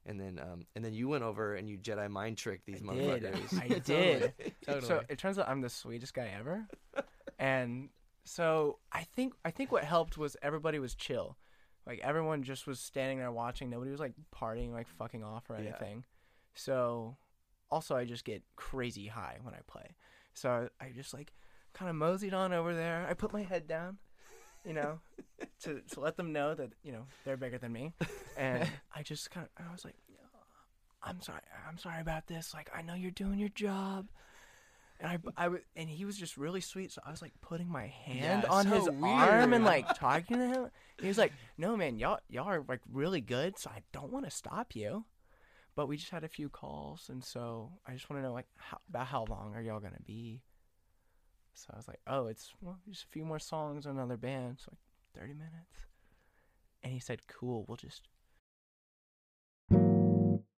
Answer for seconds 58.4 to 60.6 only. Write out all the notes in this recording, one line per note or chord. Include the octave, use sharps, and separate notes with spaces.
G#2 E3 F#3 A#3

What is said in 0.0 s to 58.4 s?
and then um and then you went over and you Jedi mind tricked these did. motherfuckers. I did. Totally. So it turns out I'm the sweetest guy ever, and so I think I think what helped was everybody was chill, like everyone just was standing there watching. Nobody was like partying, like fucking off or Yeah. So, also I just get crazy high when I play. So I just like kind of moseyed on over there. I put my head down, you know, to to let them know that you know they're bigger than me, and I just kind of I was like, I'm sorry, I'm sorry about this. Like I know you're doing your job. And I, I, w- and he was just really sweet. So I was like putting my hand Yeah, on so his weird. arm and like talking to him. He was like, "No, man, y'all, y'all are like really good. So I don't want to stop you." But we just had a few calls, and so I just want to know like how, about how long are y'all gonna be? So I was like, "Oh, it's well, just a few more songs on another band. So like thirty minutes." And he said, "Cool. We'll just,